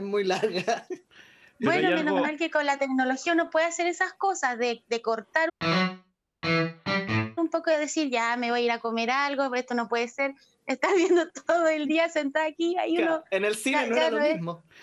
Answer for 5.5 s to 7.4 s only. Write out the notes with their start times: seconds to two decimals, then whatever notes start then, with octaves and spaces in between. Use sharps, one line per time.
5.62 E3
5.71 F#3
6.44 E3
6.87 G3
7.09 A2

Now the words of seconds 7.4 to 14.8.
un poco y decir, ya me voy a ir a comer algo, pero esto no puede ser estás viendo todo el día sentada aquí, hay uno... En el cine no era lo mismo.